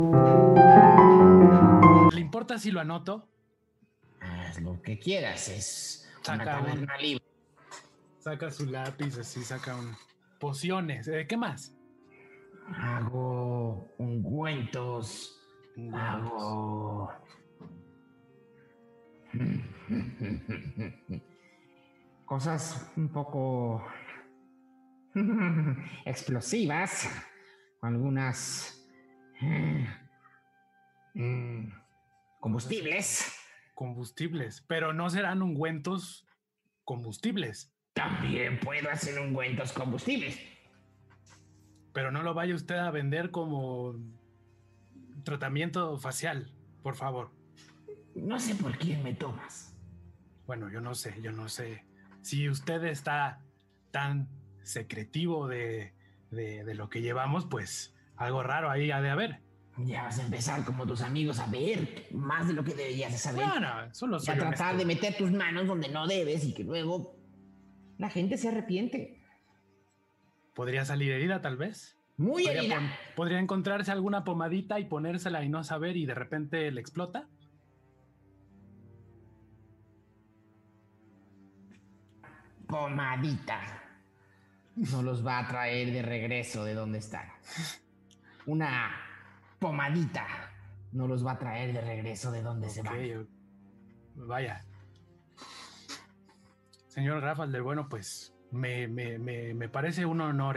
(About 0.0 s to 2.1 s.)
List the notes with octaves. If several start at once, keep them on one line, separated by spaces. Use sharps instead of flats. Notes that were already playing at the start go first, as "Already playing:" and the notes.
Already playing: E3
C3
F#3
F3 G5
G#5
G#3
A5
F#3 B5
F#2
F3
G#2
E3 C6